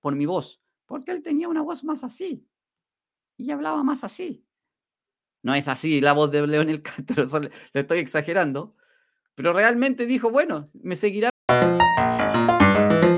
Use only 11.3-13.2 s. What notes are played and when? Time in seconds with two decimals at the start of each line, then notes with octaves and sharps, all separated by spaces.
11.49 B2
11.62 F3
11.80 A#5
11.97 A#1
12.19 G#1
12.34 A#2
12.48 F4
12.60 G2
12.75 G#2
12.90 E3
13.02 F3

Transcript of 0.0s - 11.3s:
por mi voz, porque él tenía una voz más así y hablaba más así. No es así la voz de Leonel Castro, le estoy exagerando, pero realmente dijo, bueno, me seguirá